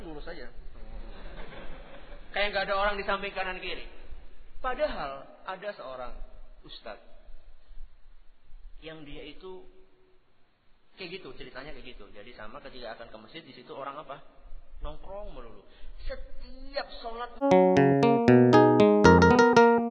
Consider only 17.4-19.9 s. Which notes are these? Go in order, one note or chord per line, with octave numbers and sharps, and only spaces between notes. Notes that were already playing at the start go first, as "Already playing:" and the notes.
Already playing: C#4
F#3
C#3
A#3
B2
D#4 G#4
G#3
F2 A#4
A#4
B3
A#4
A#3 A#4